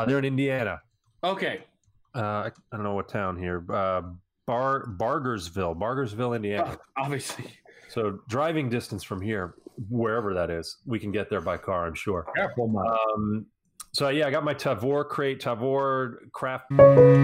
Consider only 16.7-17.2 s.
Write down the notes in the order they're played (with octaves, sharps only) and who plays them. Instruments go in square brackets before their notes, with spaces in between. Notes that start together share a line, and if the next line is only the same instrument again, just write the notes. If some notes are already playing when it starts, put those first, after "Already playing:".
Already playing: [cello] C#3
[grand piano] C#5
B4